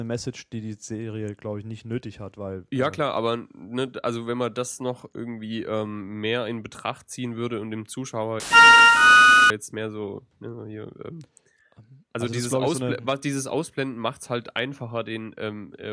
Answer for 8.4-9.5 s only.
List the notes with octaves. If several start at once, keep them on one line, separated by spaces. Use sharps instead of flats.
A#5 F6
D#6 F#6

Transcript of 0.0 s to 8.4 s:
Message, die die Serie, glaube ich, nicht nötig hat, weil Ja äh, klar, aber ne, also wenn man das noch irgendwie ähm, mehr in Betracht ziehen würde und dem Zuschauer